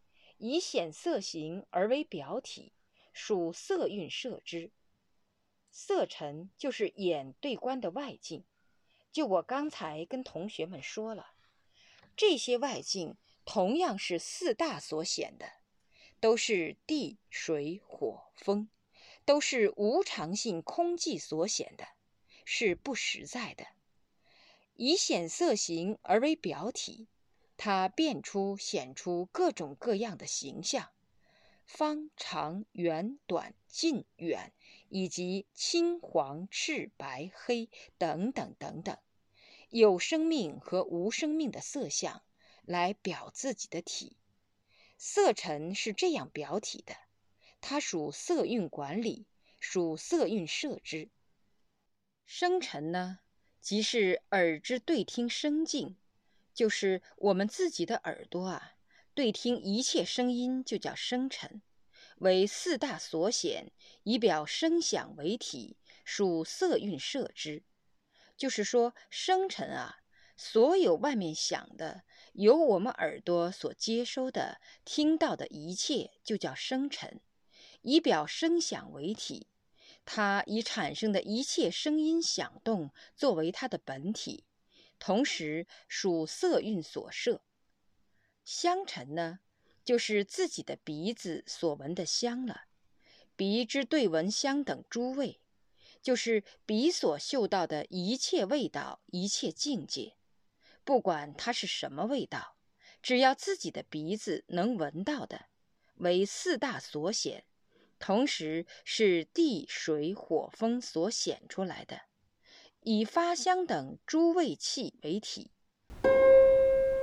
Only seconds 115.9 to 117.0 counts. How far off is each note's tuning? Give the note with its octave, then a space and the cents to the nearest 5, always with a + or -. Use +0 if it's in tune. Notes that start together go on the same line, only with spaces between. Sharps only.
C5 +35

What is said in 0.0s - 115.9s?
以显色形而为表体，属色蕴摄之。色尘就是眼对观的外境，就我刚才跟同学们说了，这些外境同样是四大所显的。都是地、水、火、风，都是无常性空寂所显的，是不实在的。以显色形而为表体，它变出、显出各种各样的形象，方、长、圆、短、近、远，以及青、黄、赤、白、黑等等等等，有生命和无生命的色相来表自己的体。色尘是这样表体的，它属色蕴管理，属色蕴摄之。生尘呢？即是耳之对听声境，就是我们自己的耳朵啊，对听一切声音就叫声尘，为四大所显，以表声响为体，属色蕴摄之。就是说，声尘啊，所有外面响的，由我们耳朵所接收的、听到的一切，就叫声尘，以表声响为体。它以产生的一切声音响动作为它的本体，同时属色蕴所摄。香尘呢，就是自己的鼻子所闻的香了。鼻之对闻香等诸味，就是鼻所嗅到的一切味道、一切境界，不管它是什么味道，只要自己的鼻子能闻到的，为四大所显。同时是地、水、火、风所显出来的，以发香等诸味气为体，